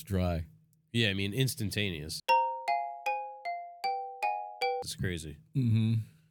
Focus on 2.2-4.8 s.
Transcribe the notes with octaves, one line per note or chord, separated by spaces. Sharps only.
C5 A#5
F5 G#5
C5 G#5
F5
B4 G5
D#5 F#5 G#5
B4 G5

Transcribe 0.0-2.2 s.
dry. Yeah, I mean, instantaneous.